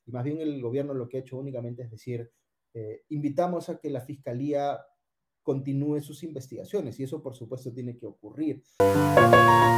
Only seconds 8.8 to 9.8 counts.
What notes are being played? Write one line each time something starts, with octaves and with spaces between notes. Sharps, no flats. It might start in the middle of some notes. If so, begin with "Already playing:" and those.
Already playing: G2 B4
D3
A#2 C#5
C#5
A#5
A#2 A#5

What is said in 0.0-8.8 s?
Y más bien el gobierno lo que ha hecho únicamente es decir, eh, invitamos a que la fiscalía continúe sus investigaciones y eso por supuesto tiene que ocurrir,